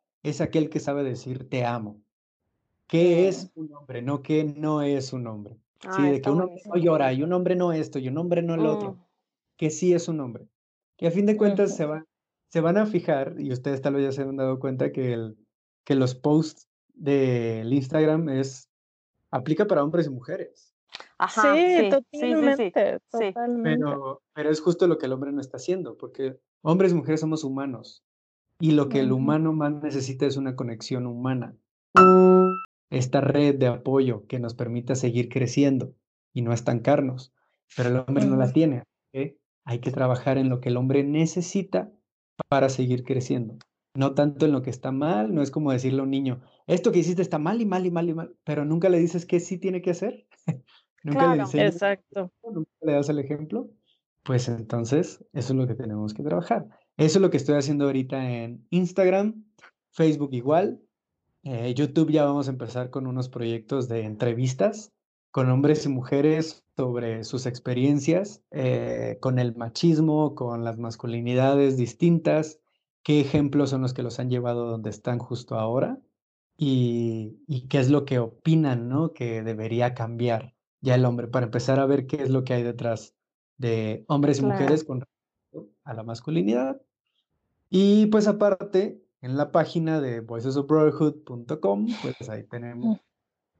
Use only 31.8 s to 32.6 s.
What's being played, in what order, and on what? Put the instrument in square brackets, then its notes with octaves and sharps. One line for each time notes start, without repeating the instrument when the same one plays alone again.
[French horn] F#3 [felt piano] E6